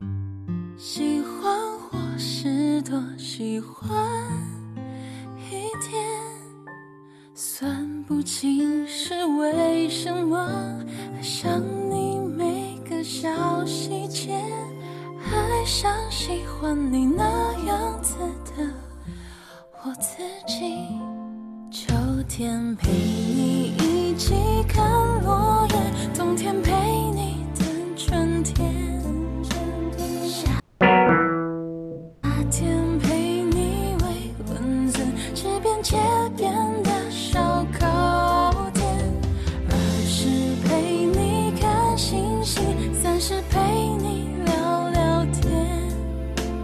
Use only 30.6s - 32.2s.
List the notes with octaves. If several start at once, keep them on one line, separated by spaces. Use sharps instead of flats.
F#3 B3 A#4
E3